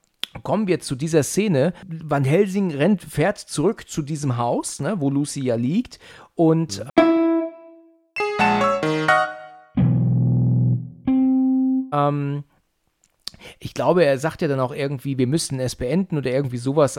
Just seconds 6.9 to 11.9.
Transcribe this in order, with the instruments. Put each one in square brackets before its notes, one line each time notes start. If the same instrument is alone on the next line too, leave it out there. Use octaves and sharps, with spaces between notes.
[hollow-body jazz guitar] E4
[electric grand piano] G#4 C7 E7
A#1 G#3 F#5 A5 E7
C#5 E6
D#3
D#5 F#5 C#6 F6 F#6 A#6
[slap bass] B2 E3 F#3 B3
C4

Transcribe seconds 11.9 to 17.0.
ähm, ich glaube, er sagt ja dann auch irgendwie, wir müssen es beenden oder irgendwie sowas.